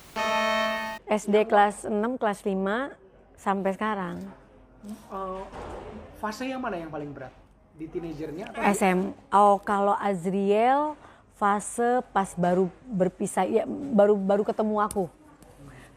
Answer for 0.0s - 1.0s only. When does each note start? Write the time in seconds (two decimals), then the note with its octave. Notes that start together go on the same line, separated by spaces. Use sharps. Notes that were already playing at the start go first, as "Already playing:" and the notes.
0.16 A3 A4 D#5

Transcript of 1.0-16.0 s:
SD kelas 6 kelas 5 sampai sekarang. Eh, fase yang mana yang paling berat di teenagernya atau SM oh kalau Azriel fase pas baru berpisah ya baru baru ketemu aku.